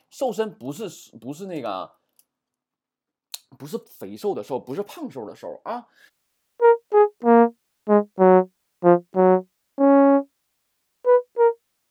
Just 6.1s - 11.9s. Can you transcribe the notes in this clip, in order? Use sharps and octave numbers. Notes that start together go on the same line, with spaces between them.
A#4
G#4
A#3
G#3
F#3
F3
F#3
C#4
B4
A#4